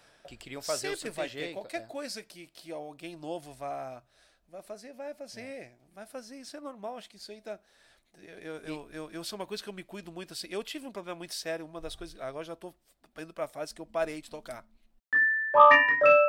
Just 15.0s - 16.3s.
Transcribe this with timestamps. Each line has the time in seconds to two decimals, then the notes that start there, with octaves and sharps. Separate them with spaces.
15.13 A6
15.54 D5 A5 B5 D6 D#6
15.70 B5 A6 A#6 D7 F7
15.89 A#6
16.01 D5 E6 E7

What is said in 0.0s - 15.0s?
Que queriam fazer Sempre o vai ter. Qualquer é. coisa que, que alguém novo vá, vai fazer, vai fazer. Vai fazer. Isso é normal. Acho que isso aí tá. Eu, eu, eu, eu, eu sou uma coisa que eu me cuido muito assim. Eu tive um problema muito sério. Uma das coisas. Agora já tô indo pra fase que eu parei de tocar.